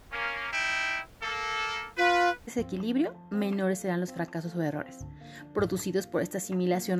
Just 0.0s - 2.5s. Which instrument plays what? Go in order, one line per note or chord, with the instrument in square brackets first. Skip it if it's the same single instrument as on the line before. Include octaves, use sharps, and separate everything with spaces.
[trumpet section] A#3 C#4
D#4 E4 G5
A#3 A4
[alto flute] F4 [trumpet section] B4